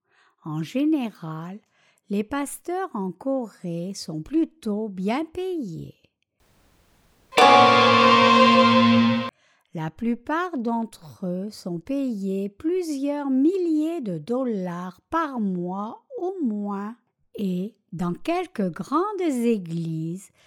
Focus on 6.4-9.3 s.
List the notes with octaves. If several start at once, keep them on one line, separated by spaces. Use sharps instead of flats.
A#3 B3 C#4 C5 D5